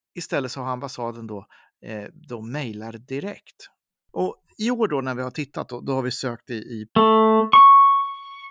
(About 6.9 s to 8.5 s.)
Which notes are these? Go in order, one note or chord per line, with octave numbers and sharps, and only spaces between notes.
A3
C#6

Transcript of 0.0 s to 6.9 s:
istället så har ambassaden då, eh, då mejlar direkt. Och i år då när vi har tittat, då, då har vi sökt i, i